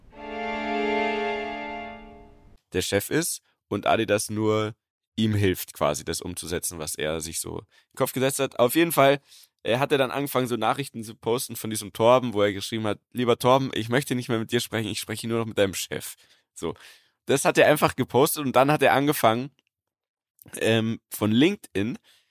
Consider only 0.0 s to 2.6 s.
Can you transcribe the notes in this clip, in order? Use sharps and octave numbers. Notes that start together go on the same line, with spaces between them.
A3 D4 G#4 F5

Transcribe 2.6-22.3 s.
der Chef ist und Adidas nur ihm hilft, quasi das umzusetzen, was er sich so im Kopf gesetzt hat. Auf jeden Fall er hat er dann angefangen, so Nachrichten zu posten von diesem Torben, wo er geschrieben hat, lieber Torben, ich möchte nicht mehr mit dir sprechen, ich spreche nur noch mit deinem Chef. So. Das hat er einfach gepostet und dann hat er angefangen, ähm, von LinkedIn